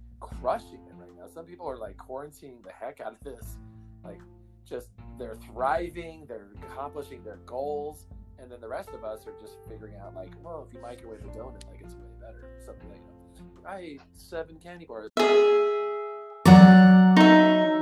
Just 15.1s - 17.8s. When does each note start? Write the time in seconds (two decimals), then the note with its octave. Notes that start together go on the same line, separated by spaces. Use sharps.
15.17 G#4 E5
16.45 F#3 D5 F#5 A#5
17.17 D#4 E5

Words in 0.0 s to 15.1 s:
crushing it right now some people are like quarantining the heck out of this like just they're thriving they're accomplishing their goals and then the rest of us are just figuring out like well if you microwave a donut like it's way better something like you know i ate seven candy bars